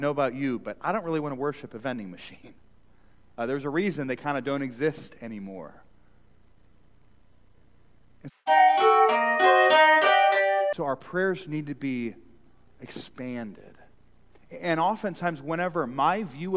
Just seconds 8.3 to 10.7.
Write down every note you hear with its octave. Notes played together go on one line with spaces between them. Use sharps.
D#4 G5
F#5
G5
F#4 A4
F#5
A#3 D#5
F#4 C5
D#4
G4 D5 F#5
G4 D5